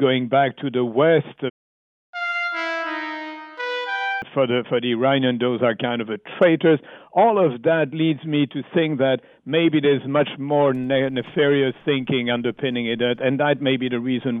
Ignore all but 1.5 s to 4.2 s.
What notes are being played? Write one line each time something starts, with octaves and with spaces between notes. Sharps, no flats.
F5
E4
D#4
B4
G5